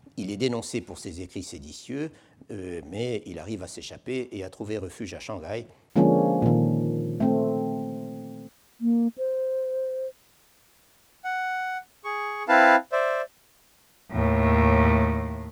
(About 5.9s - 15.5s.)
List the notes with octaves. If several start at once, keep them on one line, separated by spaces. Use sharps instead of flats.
D3 F3 G#3 A#3 C#4 D4
A#2 D#3
A3 C4
A#3
C5
F#5
G#4 C#6
C4 E4 B4 F5 A5
C5 D5 E5
D#2 A2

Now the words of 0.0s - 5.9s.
Il est dénoncé pour ses écrits séditieux, euh, mais il arrive à s'échapper et à trouver refuge à Shanghai